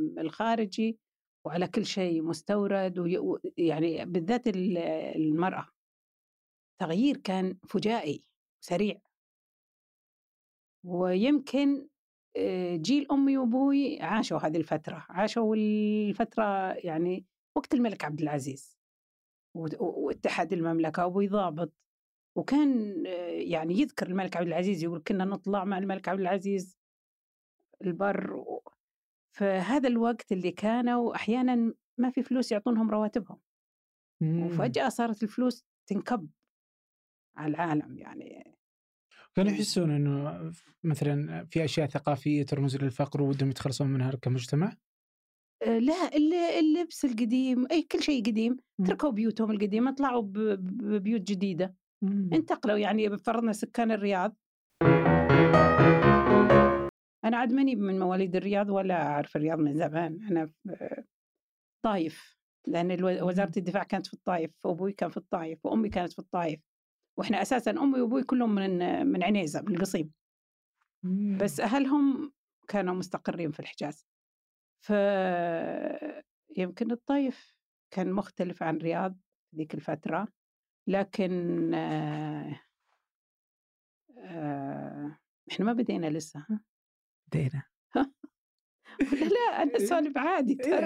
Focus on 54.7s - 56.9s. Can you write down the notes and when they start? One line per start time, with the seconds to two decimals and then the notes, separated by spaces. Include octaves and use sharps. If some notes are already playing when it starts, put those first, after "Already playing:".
54.81 C#3 E3
55.06 E2
55.29 C#3 E3
55.53 E2 D#5
55.78 C#3 E3
56.02 C#2
56.26 B2 G#3
56.50 C#2 C#5